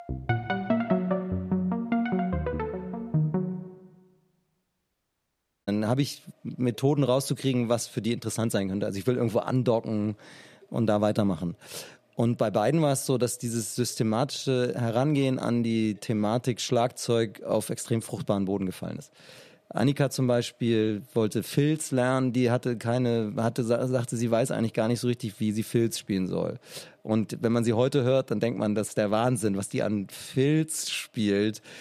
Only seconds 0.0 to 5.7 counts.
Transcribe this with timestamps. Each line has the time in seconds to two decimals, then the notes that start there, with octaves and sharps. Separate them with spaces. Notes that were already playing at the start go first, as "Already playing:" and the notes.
Already playing: F5
0.09 C2
0.29 A#2 F#5
0.50 G3 F#5
0.70 A#3 E5
0.80 F5
0.90 F#3 E5
1.11 F#3 D5
1.31 F#2
1.52 F#3
1.72 A#3
1.92 A#3 F5
2.05 F#5
2.12 F#3
2.19 F5
2.32 D#2 C5
2.46 B4
2.53 D#2
2.60 A4
2.73 F#3
2.93 A#3
3.14 D#3
3.34 F#3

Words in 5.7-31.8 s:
Dann habe ich Methoden rauszukriegen, was für die interessant sein könnte. Also ich will irgendwo andocken und da weitermachen. Und bei beiden war es so, dass dieses systematische Herangehen an die Thematik Schlagzeug auf extrem fruchtbaren Boden gefallen ist. Annika zum Beispiel wollte Filz lernen, die hatte keine, hatte, sagte, sie weiß eigentlich gar nicht so richtig, wie sie Filz spielen soll. Und wenn man sie heute hört, dann denkt man, das ist der Wahnsinn, was die an Filz spielt.